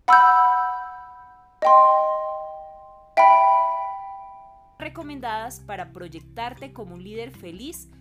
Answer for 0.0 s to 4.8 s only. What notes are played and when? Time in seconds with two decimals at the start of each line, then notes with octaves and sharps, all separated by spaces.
0.08 F#5 B5 E6 G6
1.62 D#5 G5 C6
3.17 E5 G5 B5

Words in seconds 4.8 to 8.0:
recomendadas para proyectarte como un líder feliz